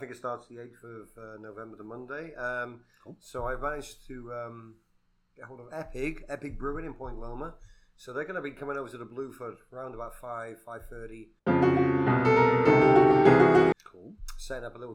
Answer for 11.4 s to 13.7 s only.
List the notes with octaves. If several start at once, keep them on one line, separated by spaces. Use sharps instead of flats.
F2 C#3 F3 F4
F#4
F#4
C2 B2
A4
A#4
C#2 C3 D#3 A4
G4
F#4
G4
C2 C3 E3 G#4
F#4
F#4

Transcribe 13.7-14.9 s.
cool. setting up a little